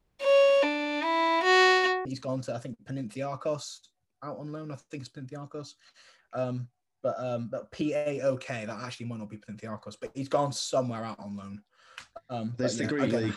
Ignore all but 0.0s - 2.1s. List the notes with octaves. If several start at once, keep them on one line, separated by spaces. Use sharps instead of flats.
C#5
D4
E4
F#4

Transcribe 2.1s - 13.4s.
He's gone to, I think, Panathinaikos out on loan. I think it's Panathinaikos. Um, but um, but PAOK, that actually might not be Panathinaikos, but he's gone somewhere out on loan. Um, There's the yeah, Greek again, League.